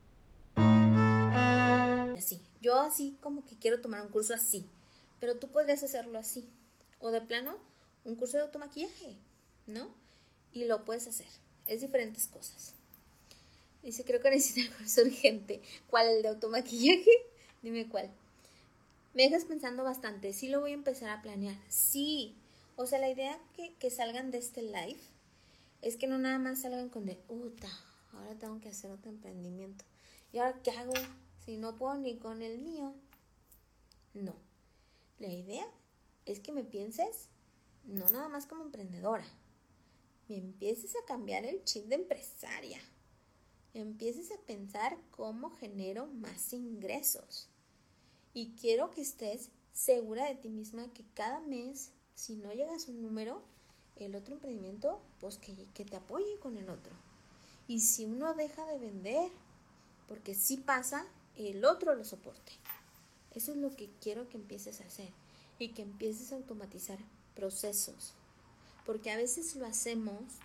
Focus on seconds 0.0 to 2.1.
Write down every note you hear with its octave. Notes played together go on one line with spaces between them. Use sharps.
A2 D#4
A4
B3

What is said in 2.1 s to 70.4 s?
así. Yo así como que quiero tomar un curso así, pero tú podrías hacerlo así. O de plano, un curso de automaquillaje, ¿no? Y lo puedes hacer. Es diferentes cosas. Dice, creo que necesita el curso urgente. ¿Cuál? ¿El de automaquillaje? Dime cuál. Me dejas pensando bastante. Sí lo voy a empezar a planear. Sí. O sea, la idea que, que salgan de este live es que no nada más salgan con de, puta, ahora tengo que hacer otro emprendimiento. ¿Y ahora qué hago si no puedo ni con el mío? No. La idea es que me pienses no nada más como emprendedora, me empieces a cambiar el chip de empresaria, empieces a pensar cómo genero más ingresos. Y quiero que estés segura de ti misma que cada mes, si no llegas a un número, el otro emprendimiento, pues que, que te apoye con el otro. Y si uno deja de vender, porque si pasa, el otro lo soporte. Eso es lo que quiero que empieces a hacer y que empieces a automatizar procesos. Porque a veces lo hacemos,